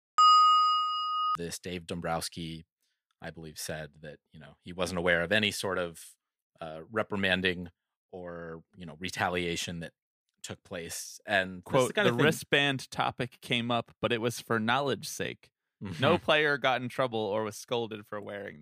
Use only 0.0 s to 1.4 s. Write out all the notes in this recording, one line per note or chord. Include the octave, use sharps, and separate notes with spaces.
D#6